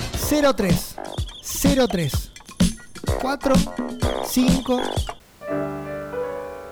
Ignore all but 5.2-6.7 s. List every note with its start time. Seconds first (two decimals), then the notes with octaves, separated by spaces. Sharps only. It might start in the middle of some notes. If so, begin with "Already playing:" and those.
5.41 D5
5.48 D2 D3 G3 D4 E5
5.85 D5
6.12 B4
6.23 C#5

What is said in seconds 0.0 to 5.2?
03 03 4 5